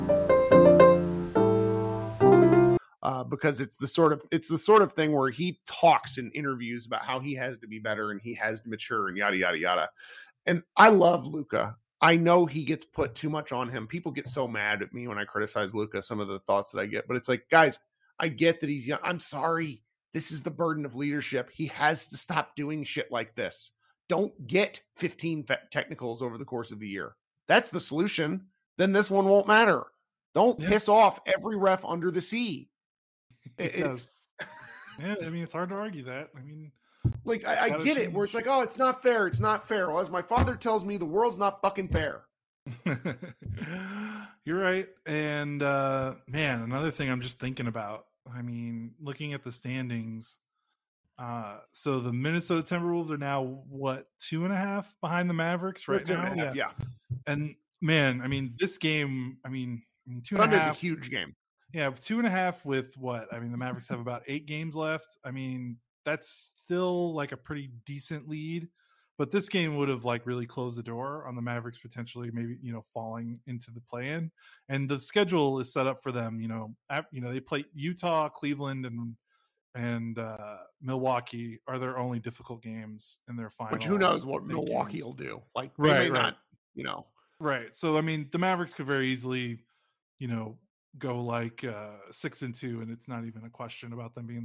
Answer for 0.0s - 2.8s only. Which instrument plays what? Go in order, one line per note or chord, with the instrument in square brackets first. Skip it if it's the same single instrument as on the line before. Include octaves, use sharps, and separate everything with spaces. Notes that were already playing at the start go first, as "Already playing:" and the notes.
Already playing: [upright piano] F2 D3 G3
D5
C5
F2 D3 F3 C5
D5
C5
A2 G3 A4
C2 C3 G3 G4
F4
E4
F4